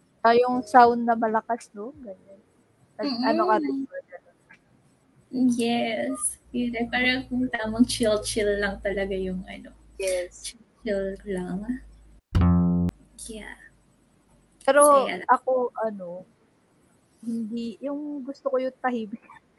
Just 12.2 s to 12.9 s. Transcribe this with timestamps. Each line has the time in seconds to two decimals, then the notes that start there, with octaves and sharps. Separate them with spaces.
12.35 F#2
12.41 F2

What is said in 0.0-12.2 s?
Ah, yung sound na malakas, no? Ganyan. Mm-mm. Ano ka rin? Yes. Correct. Parang kung tamang chill-chill lang talaga yung ano, Yes. chill lang.